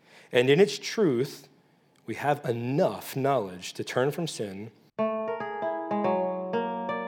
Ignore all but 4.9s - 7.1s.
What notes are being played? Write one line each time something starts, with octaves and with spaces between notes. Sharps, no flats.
A3
A#4
G#4
E4
G#3
F#3
A#3
D5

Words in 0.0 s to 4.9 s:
And in its truth, we have enough knowledge to turn from sin,